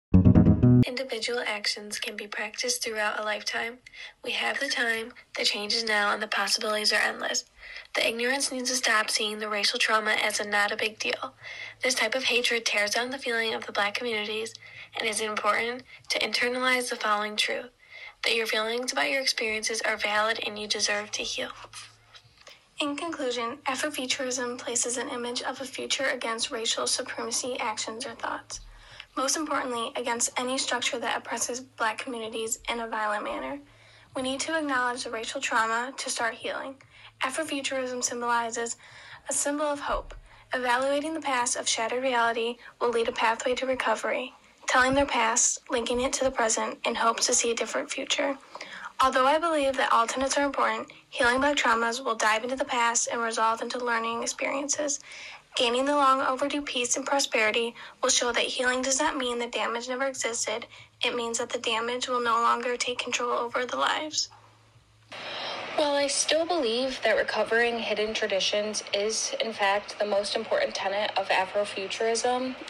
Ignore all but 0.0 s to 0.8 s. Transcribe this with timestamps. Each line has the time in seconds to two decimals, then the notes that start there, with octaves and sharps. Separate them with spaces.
0.14 F#2
0.25 F#2 B2
0.35 E2 G#2
0.46 E2 G#2
0.63 B2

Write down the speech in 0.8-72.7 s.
individual actions can be practiced throughout a lifetime. We have the time, the change is now, and the possibilities are endless. The ignorance needs to stop seeing the racial trauma as a not a big deal. This type of hatred tears down the feeling of the black communities, and is important to internalize the following truth that your feelings about your experiences are valid and you deserve to heal. In conclusion, Afrofuturism places an image of a future against racial supremacy actions or thoughts. Most importantly, against any structure that oppresses black communities in a violent manner. We need to acknowledge the racial trauma to start healing. Afrofuturism symbolizes a symbol of hope. Evaluating the past of shattered reality will lead a pathway to recovery. Telling their past, linking it to the present, in hopes to see a different future. Although I believe that all tenets are important, healing black traumas will dive into the past and resolve into learning experiences. Gaining the long overdue peace and prosperity will show that healing does not mean the damage never existed. It means that the damage will no longer take control over the lives. While I still believe that recovering hidden traditions is, in fact, the most important tenet of Afrofuturism,